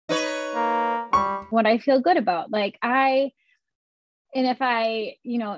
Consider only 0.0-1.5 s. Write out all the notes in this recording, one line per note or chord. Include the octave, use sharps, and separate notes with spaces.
D#4 B4 C#5
A#3
G3 C#6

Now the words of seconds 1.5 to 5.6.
what I feel good about. Like I and if I, you know,